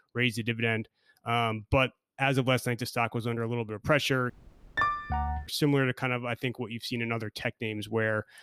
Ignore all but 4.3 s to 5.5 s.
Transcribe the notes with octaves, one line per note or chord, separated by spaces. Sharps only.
D6 A6
D2 F#5 A#5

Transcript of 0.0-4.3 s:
raised the dividend. Um, but as of last night, the stock was under a little bit of pressure,